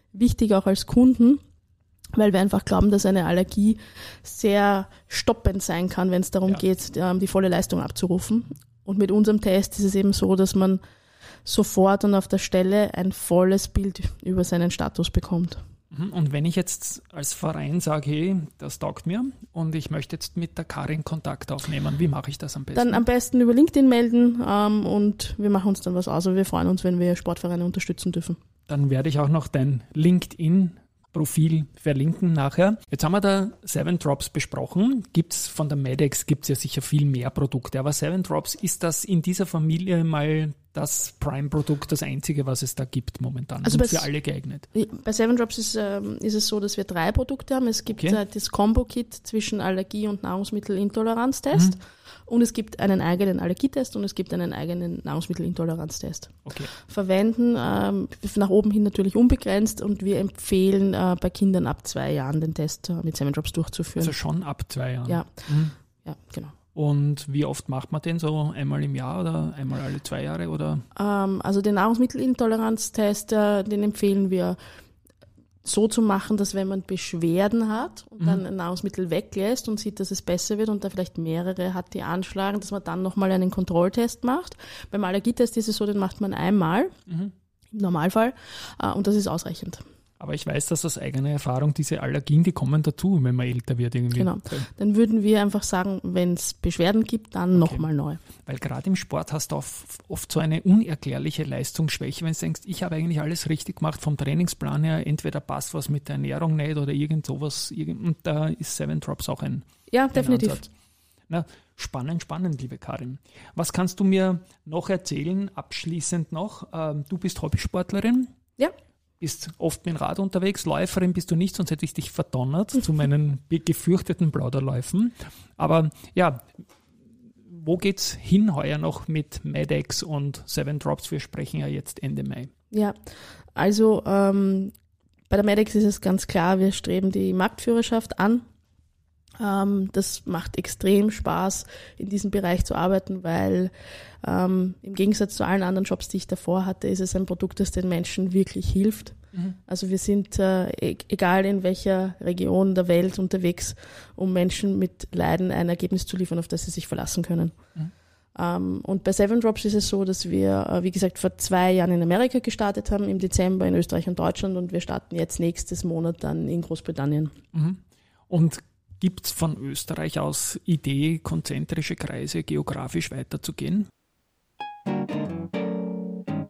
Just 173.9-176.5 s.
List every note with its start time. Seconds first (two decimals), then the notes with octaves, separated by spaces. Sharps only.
174.60 G#5
174.86 D3 G3 A#3 D4 F#4 A#4
175.09 D3 G#3 A#3 D4 D#4
175.25 F#2 E3
175.53 F#3 A3 C#4 A4 A#4 D5
176.28 G2 D#3 G#3 C#4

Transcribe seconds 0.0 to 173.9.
wichtig, auch als Kunden weil wir einfach glauben, dass eine Allergie sehr stoppend sein kann, wenn es darum ja. geht, ähm, die volle Leistung abzurufen. Und mit unserem Test ist es eben so, dass man sofort und auf der Stelle ein volles Bild über seinen Status bekommt. Mhm. Und wenn ich jetzt als Verein sage, hey, das taugt mir und ich möchte jetzt mit der Karin Kontakt aufnehmen, wie mache ich das am besten? Dann am besten über LinkedIn melden ähm, und wir machen uns dann was aus. Und wir freuen uns, wenn wir Sportvereine unterstützen dürfen. Dann werde ich auch noch dein LinkedIn Profil verlinken nachher. Jetzt haben wir da Seven Drops besprochen. Gibt's von der Medex gibt's ja sicher viel mehr Produkte, aber Seven Drops ist das in dieser Familie mal das Prime-Produkt, das einzige, was es da gibt momentan Also für alle geeignet. Bei Seven Drops ist, ähm, ist es so, dass wir drei Produkte haben. Es gibt Okay. äh, das Combo-Kit zwischen Allergie- und Nahrungsmittelintoleranztest. Und es gibt einen eigenen Allergietest und es gibt einen eigenen Nahrungsmittelintoleranztest. Okay. Verwenden ähm, nach oben hin natürlich unbegrenzt und wir empfehlen äh, bei Kindern ab zwei Jahren den Test äh, mit Seven Drops durchzuführen. Also schon ab zwei Jahren. ja, Mhm. ja, genau. Und wie oft macht man den so? Einmal im Jahr oder einmal alle zwei Jahre oder? Ähm, also den Nahrungsmittelintoleranztest, äh, den empfehlen wir so zu machen, dass wenn man Beschwerden hat und dann ein Nahrungsmittel weglässt und sieht, dass es besser wird und da vielleicht mehrere hat, die anschlagen, dass man dann nochmal einen Kontrolltest macht. Beim Allergietest ist es so, den macht man einmal im Normalfall äh, und das ist ausreichend. Aber ich weiß, dass aus eigener Erfahrung diese Allergien, die kommen dazu, wenn man älter wird irgendwie. Genau. Dann würden wir einfach sagen, wenn es Beschwerden gibt, dann nochmal neu. Weil gerade im Sport hast du oft, so eine unerklärliche Leistungsschwäche, wenn du denkst, ich habe eigentlich alles richtig gemacht vom Trainingsplan her, entweder passt was mit der Ernährung nicht oder irgend sowas. Und da ist Seven Drops auch ein, Ja, ein definitiv. Ansatz. Na, spannend, spannend, liebe Karin. Was kannst du mir noch erzählen, abschließend noch? Ähm, du bist Hobbysportlerin, Ja. Bist oft mit dem Rad unterwegs, Läuferin bist du nicht, sonst hätte ich dich verdonnert zu meinen gefürchteten Plauderläufen. Aber ja, wo geht's hin heuer noch mit Medex und Seven Drops? Wir sprechen ja jetzt Ende Mai. Ja, also ähm, bei der Medex ist es ganz klar, wir streben die Marktführerschaft an. Ähm, das macht extrem Spaß, in diesem Bereich zu arbeiten, weil ähm, im Gegensatz zu allen anderen Jobs, die ich davor hatte, ist es ein Produkt, das den Menschen wirklich hilft. Also wir sind, äh, e- egal in welcher Region der Welt unterwegs, um Menschen mit Leiden ein Ergebnis zu liefern, auf das sie sich verlassen können. Ähm, und bei Seven Drops ist es so, dass wir, äh, wie gesagt, vor zwei Jahren in Amerika gestartet haben, im Dezember in Österreich und Deutschland und wir starten jetzt nächstes Monat dann in Großbritannien. Und gibt's von Österreich aus Idee, konzentrische Kreise geografisch weiterzugehen?